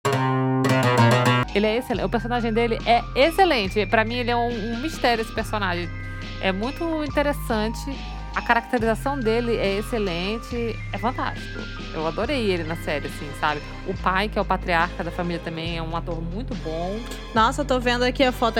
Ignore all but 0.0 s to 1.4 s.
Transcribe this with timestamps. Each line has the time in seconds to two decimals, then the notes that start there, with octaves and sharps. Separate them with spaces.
0.05 C#3
0.13 C3
0.64 C#3
0.69 C3
0.83 B2
0.98 A#2
1.11 B2
1.26 B2